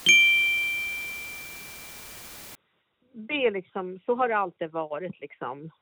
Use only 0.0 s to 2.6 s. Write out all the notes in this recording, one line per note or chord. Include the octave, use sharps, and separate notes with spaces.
D7 G7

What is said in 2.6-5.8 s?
Det är liksom, så har det alltid varit liksom.